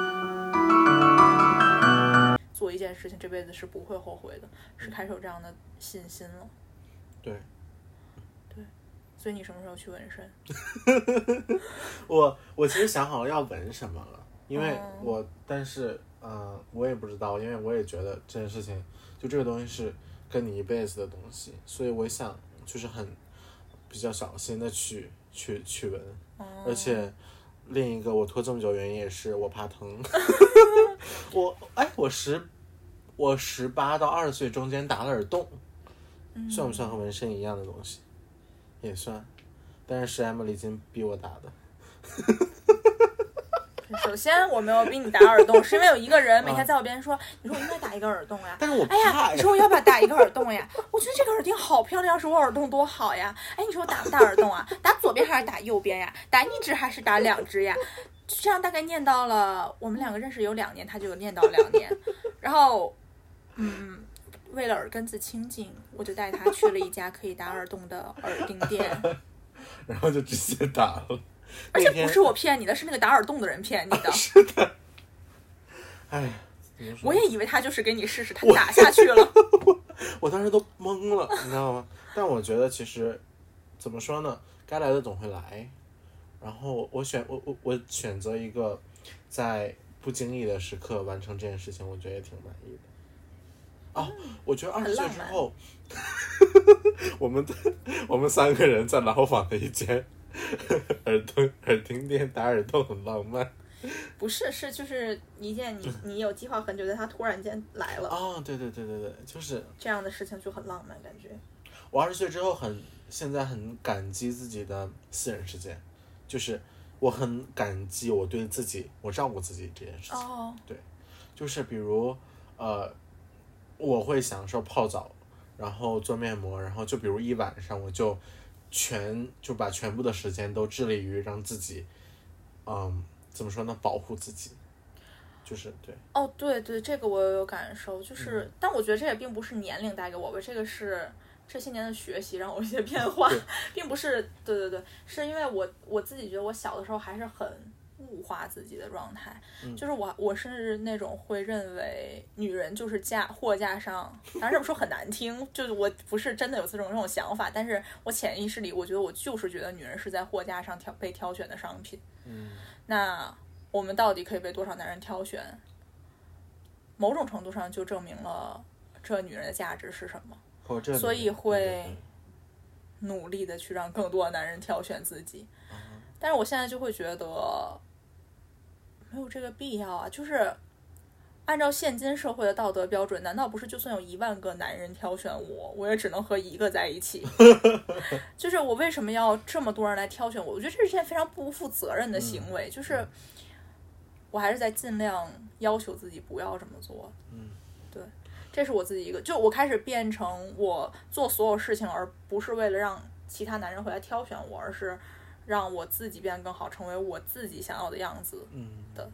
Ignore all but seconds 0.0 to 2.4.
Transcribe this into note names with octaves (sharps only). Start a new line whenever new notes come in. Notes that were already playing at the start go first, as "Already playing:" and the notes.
Already playing: F#3 D6 F#6
F#3
E4 B5 D6
C#6 E6
D3 D6 F#6
C#6 E6
F#3 B5 D6
C#6 E6
F#3
E6 G6
B2 D6 F#6
B2 D6 F#6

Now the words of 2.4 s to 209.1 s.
做一件事情这辈子是不会后悔的，是开始有这样的信心了。对。所以你什么时候去纹身？我我其实想好了要纹什么了，因为哦。我但是嗯、呃我也不知道，因为我也觉得这件事情就这个东西是跟你一辈子的东西，所以我想就是很比较小心的去去去纹，哦。而且另一个我拖这么久原因也是我怕疼，我哎我十我十八到二十岁中间打了耳洞，嗯。算不算和纹身一样的东西？也算，但是是 Emily 金逼我打的。首先我没有逼你打耳洞，是因为有一个人每天在我边上说：“你说我应该打一个耳洞呀。”但是我哎呀，你说我要不要打一个耳洞呀？我觉得这个耳钉好漂亮，要是我耳洞多好呀！哎，你说我打不打耳洞啊？打左边还是打右边呀？打一只还是打两只呀？这样大概念叨了，我们两个认识有两年，他就有念叨两年。然后，嗯，为了耳根子清净，我就带他去了一家可以打耳洞的耳钉店。然后就直接打了。而且不是我骗你的，是那个打耳洞的人骗你的。哎，怎么说我也以为他就是给你试试，他打下去了。我 当时都懵了，你知道吗？但我觉得其实怎么说呢，该来的总会来。然后我选我我我选择一个在不经意的时刻完成这件事情，我觉得也挺满意的。啊，我觉得二十岁之后，我们我们三个人在牢房的一间耳洞耳钉店打耳洞很浪漫。不是，是就是一件你 你有计划很久的，他突然间来了，哦，对对对对对，就是这样的事情就很浪漫，感觉。我二十岁之后很，现在很感激自己的私人时间，就是我很感激我对自己，我照顾自己这件事情。哦，就是比如，呃，我会享受泡澡，然后做面膜，然后就比如一晚上我就全就把全部的时间都致力于让自己，嗯，怎么说呢，保护自己，就是对，哦，对对，这个我也有感受，就是，但我觉得这也并不是年龄带给我吧，这个是这些年的学习让我有一些变化，并不是，对对对，是因为我我自己觉得我小的时候还是很物化自己的状态，就是我我是那种会认为女人就是架货架上，当然这么说很难听，就是我不是真的有这种这种想法，但是我潜意识里我觉得我就是觉得女人是在货架上挑被挑选的商品。嗯，那我们到底可以被多少男人挑选？某种程度上就证明了这女人的价值是什么。所以会努力的去让更多的男人挑选自己。嗯但是我现在就会觉得没有这个必要啊，就是按照现今社会的道德标准，难道不是就算有一万个男人挑选我，我也只能和一个在一起？就是我为什么要这么多人来挑选我？我觉得这是件非常不负责任的行为，就是我还是在尽量要求自己不要这么做。嗯，对，这是我自己一个，就我开始变成我做所有事情，而不是为了让其他男人回来挑选我，而是让我自己变得更好，成为我自己想要的样子嗯，的。